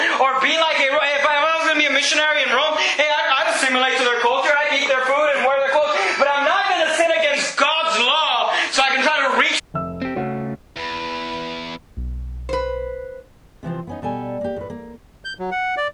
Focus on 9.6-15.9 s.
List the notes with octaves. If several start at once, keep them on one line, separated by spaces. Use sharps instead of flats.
F1 E5 E6
C4 G4
C#3 A3 C#4 F#4
E2 B4
B1
B4 C5
C3 E3 F3 C4
B3 C#4 D#4
B2 G3 A4 G#5
A#3 G4
A2 B4
A#3
G6
F#3
F#5
D5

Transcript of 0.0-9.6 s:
or be like a, if I was going to be a missionary in Rome, hey, I'd, I'd assimilate to their culture. I'd eat their food and wear their clothes. But I'm not going to sin against God's law so I can try to reach